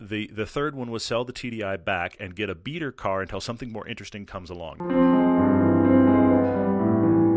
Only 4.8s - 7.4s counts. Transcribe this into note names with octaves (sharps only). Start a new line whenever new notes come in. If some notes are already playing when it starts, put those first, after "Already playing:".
Already playing: F3
C4
G#3
G2
E3
C4
G#3
B3
G3
A2
E3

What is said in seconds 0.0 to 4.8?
The the third one was sell the TDI back and get a beater car until something more interesting comes along.